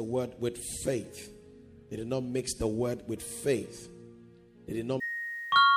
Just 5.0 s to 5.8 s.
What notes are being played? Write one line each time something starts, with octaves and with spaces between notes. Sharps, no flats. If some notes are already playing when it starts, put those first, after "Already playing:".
Already playing: A#6
C#6 F6